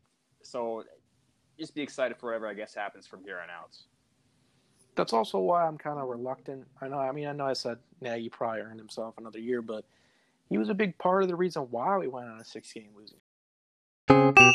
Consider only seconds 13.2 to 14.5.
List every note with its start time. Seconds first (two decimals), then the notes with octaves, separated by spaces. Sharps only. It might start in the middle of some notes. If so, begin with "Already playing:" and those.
14.10 C#3 C4 G#4
14.37 B2 G4 E7 F7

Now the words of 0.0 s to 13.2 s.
So just be excited for whatever I guess happens from here on out. That's also why I'm kind of reluctant. I know. I mean, I know I said Nagy probably earned himself another year, but he was a big part of the reason why we went on a six-game losing